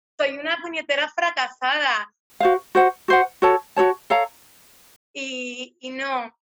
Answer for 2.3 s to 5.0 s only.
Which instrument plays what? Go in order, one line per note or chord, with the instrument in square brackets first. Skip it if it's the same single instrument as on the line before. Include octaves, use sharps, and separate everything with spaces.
[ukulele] F#4 C5 F5
F#4 C5 F#5
F#4 C5 F#5
F#4 A4 C#5 A5
F#4 A4 C#5 A5
A4 C#5 F5 A#5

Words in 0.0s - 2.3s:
soy una puñetera fracasada